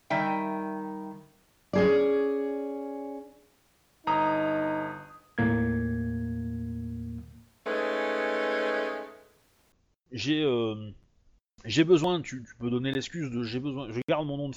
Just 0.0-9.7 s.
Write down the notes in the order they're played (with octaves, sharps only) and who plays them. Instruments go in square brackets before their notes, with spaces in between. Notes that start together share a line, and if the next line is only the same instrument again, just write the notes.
[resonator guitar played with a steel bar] D#3 G3 E5 G5
[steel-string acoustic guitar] C#4 G#4 D5
[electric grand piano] G1 A#5 D#6 [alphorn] D#4
[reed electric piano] D#2 A2 A#3 G#6
[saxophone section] G#3 A3 C#4 D#4 B4